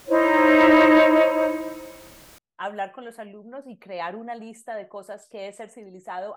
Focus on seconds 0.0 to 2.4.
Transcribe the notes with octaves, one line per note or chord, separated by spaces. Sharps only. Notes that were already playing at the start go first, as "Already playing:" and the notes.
D#4 E4 C5 C#5